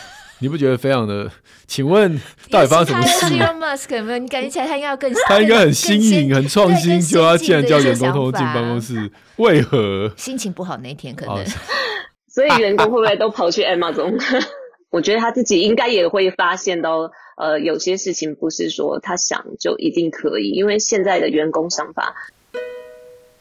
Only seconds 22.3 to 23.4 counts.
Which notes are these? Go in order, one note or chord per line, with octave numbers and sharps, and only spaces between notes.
B4 D#5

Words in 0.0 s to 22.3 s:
你不觉得非常的？请问 到底发生什么事？Elon Musk 有没有？你感觉起来他应该要更 他应该很新颖、很创新，就他竟然叫员工偷进办公室，为何？心情不好那一天可能。哦、所以员工会不会都跑去 Amazon？我觉得他自己应该也会发现到，呃，有些事情不是说他想就一定可以，因为现在的员工想法